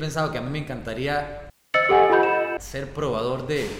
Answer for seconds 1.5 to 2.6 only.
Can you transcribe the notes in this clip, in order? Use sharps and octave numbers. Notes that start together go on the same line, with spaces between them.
C5 D#5 E6 A6 C#7 F#7
G4 A4 F#5 G#5
F4 G4 D#5 B5 G6
E7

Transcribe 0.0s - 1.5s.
pensado que a mí me encantaría